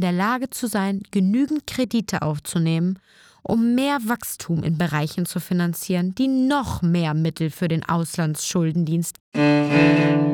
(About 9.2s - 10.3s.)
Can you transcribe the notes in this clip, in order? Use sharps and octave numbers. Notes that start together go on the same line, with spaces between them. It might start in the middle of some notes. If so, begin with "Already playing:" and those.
D3
D3 E3